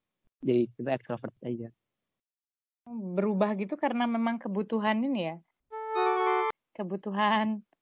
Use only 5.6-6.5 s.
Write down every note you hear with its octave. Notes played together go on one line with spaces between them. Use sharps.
A4
F#4 D#6
D6
A4 C#6
C6 D6